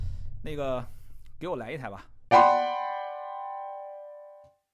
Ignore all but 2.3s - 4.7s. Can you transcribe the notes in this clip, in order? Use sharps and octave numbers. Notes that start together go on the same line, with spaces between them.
D5 F#5 G5 B5 C6